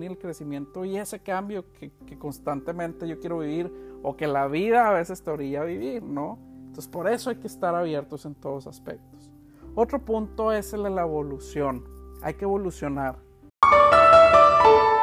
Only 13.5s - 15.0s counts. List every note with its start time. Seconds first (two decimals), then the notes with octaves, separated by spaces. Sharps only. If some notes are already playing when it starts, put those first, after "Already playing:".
13.63 C#6
13.72 D5 D6
13.92 E5 E6
14.13 E5 E6
14.33 D5 D6
14.60 B5
14.64 A4 A5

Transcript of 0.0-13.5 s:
y el crecimiento y ese cambio que, constantemente yo quiero vivir o que la vida a veces te orilla a vivir, ¿no? Entonces por eso hay que estar abiertos en todos aspectos. Otro punto es el de la evolución. Hay que evolucionar.